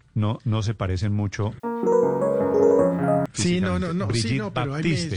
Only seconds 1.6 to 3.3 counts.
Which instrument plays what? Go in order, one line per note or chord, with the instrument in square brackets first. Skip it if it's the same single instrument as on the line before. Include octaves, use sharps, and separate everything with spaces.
[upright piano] A#3
[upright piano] F#3 [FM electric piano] A#4
[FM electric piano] B4
[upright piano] C#2
[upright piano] G#3 [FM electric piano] C#5
[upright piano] F#2
[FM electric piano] G#4
[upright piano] F#2 [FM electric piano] A#4
[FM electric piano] B4
[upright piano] F2 [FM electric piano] C#5
[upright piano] C#3 [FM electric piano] F5
[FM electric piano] D#5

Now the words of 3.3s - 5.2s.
Sí, no, no, no, sí, no, pero, ahí me- Baptiste.